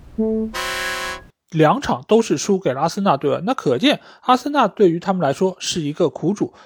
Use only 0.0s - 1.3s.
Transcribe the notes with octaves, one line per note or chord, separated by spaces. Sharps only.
A3
F#3 C4 E4 G#6